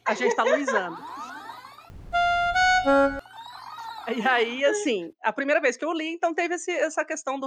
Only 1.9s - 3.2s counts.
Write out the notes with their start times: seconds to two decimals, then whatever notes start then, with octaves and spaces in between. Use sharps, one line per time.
2.14 F5
2.55 F#5
2.86 C#4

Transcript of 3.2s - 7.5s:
E aí, assim, a primeira vez que eu li, então teve esse- essa questão do